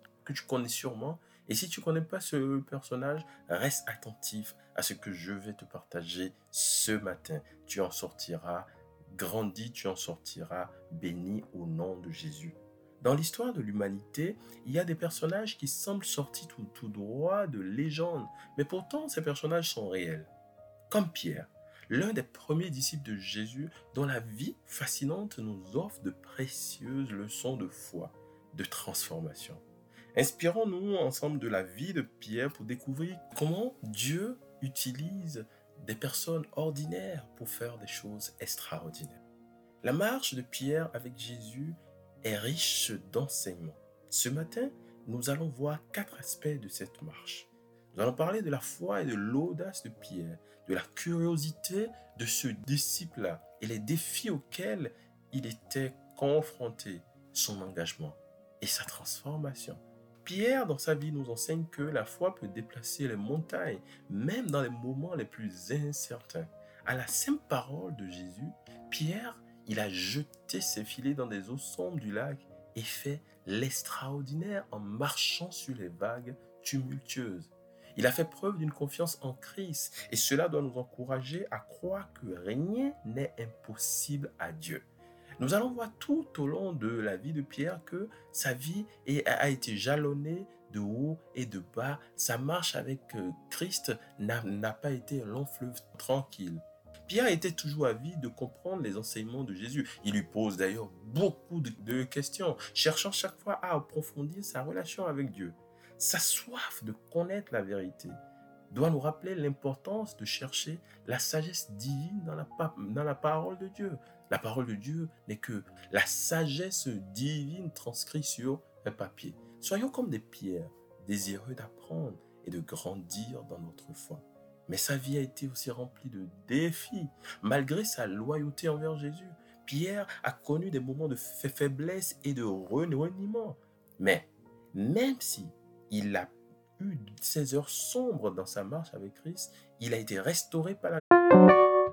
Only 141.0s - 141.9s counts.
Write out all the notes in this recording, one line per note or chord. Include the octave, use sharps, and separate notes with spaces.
F4
F#3 D4 C5
F#4 D5 C#6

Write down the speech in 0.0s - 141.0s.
que tu connais sûrement. Et si tu connais pas ce personnage, reste attentif à ce que je vais te partager ce matin. Tu en sortiras grandi, tu en sortiras béni au nom de Jésus. Dans l'histoire de l'humanité, il y a des personnages qui semblent sortis tout, tout droit de légendes, mais pourtant ces personnages sont réels. Comme Pierre, l'un des premiers disciples de Jésus dont la vie fascinante nous offre de précieuses leçons de foi, de transformation. Inspirons-nous ensemble de la vie de Pierre pour découvrir comment Dieu utilise des personnes ordinaires pour faire des choses extraordinaires. La marche de Pierre avec Jésus est riche d'enseignements. Ce matin, nous allons voir quatre aspects de cette marche. Nous allons parler de la foi et de l'audace de Pierre, de la curiosité de ce disciple-là et les défis auxquels il était confronté, son engagement et sa transformation. Pierre, dans sa vie, nous enseigne que la foi peut déplacer les montagnes, même dans les moments les plus incertains. À la simple parole de Jésus, Pierre, il a jeté ses filets dans des eaux sombres du lac et fait l'extraordinaire en marchant sur les vagues tumultueuses. Il a fait preuve d'une confiance en Christ et cela doit nous encourager à croire que rien n'est impossible à Dieu. Nous allons voir tout au long de la vie de Pierre que sa vie a été jalonnée de haut et de bas. Sa marche avec euh, Christ n'a pas été un long fleuve tranquille. Pierre était toujours avide de comprendre les enseignements de Jésus. Il lui pose d'ailleurs beaucoup de, questions, cherchant chaque fois à approfondir sa relation avec Dieu. Sa soif de connaître la vérité doit nous rappeler l'importance de chercher la sagesse divine dans la, dans la parole de Dieu. La parole de Dieu n'est que la sagesse divine transcrite sur un papier. Soyons comme des pierres, désireux d'apprendre et de grandir dans notre foi. Mais sa vie a été aussi remplie de défis. Malgré sa loyauté envers Jésus, Pierre a connu des moments de faiblesse et de reniement. Mais même si il a eu ces heures sombres dans sa marche avec Christ, il a été restauré par la